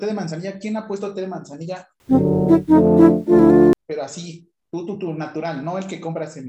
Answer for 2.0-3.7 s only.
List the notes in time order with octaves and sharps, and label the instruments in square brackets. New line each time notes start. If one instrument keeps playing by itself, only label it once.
[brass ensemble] G1 F#2 D3 F#3 [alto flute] C4
[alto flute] E4
[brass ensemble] F2 D3 F3 A3 D4 [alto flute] D#4
[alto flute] E4
[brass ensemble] D2 D3 F3 A3 D4 [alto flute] F4
[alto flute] E4
F4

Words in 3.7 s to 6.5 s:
Pero así, tú, tú, tú, natural, no el que compras en